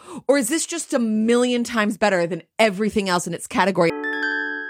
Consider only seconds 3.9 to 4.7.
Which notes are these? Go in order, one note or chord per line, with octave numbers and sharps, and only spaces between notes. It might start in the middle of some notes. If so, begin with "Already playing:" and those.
Already playing: D4 F#4 A4
A6
G#6
G6
G#6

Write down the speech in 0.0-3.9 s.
Or is this just a million times better than everything else in its category?